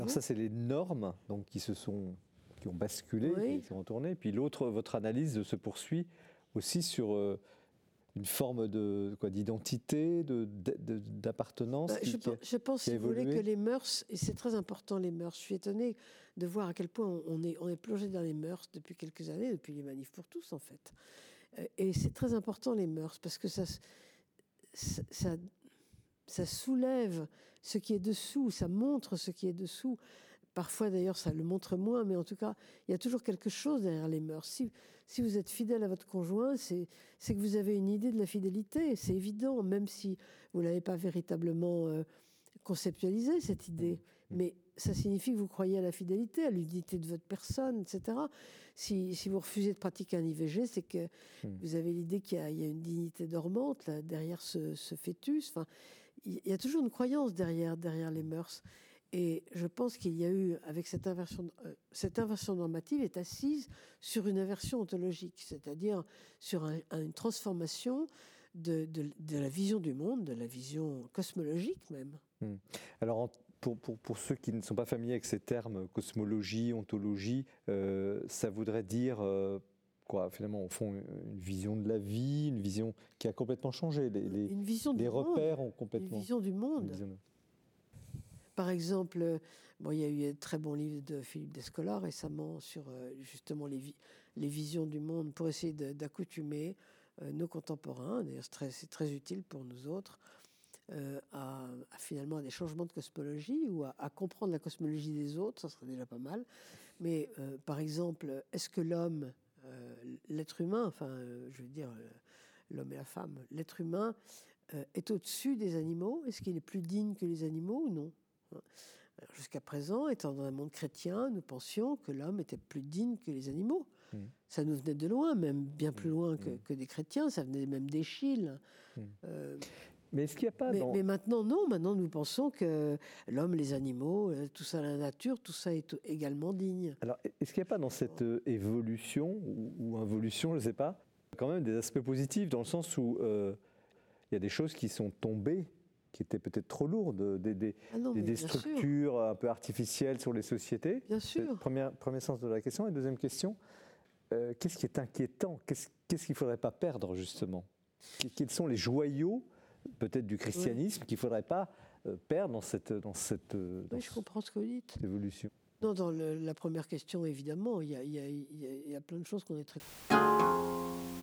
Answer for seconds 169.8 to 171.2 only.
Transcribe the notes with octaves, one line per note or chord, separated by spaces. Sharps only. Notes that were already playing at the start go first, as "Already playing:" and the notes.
D2 F4 G#4 D#5 F#6
F2 C#6